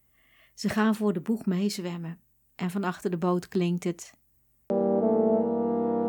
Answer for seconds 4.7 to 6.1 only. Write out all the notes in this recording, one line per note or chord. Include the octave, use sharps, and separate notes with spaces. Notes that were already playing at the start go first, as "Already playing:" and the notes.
Already playing: G2 E3 G3 A#3 D4
A3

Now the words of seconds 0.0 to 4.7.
Ze gaan voor de boeg meezwemmen en van achter de boot klinkt het.